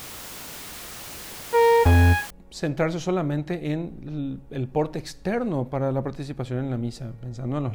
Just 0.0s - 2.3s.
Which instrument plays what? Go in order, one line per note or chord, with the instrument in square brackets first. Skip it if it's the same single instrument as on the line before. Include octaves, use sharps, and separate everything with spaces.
[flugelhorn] A#4
[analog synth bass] F2 [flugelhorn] G#5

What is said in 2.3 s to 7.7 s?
centrarse solamente en el porte externo para la participación en la misa, pensando en los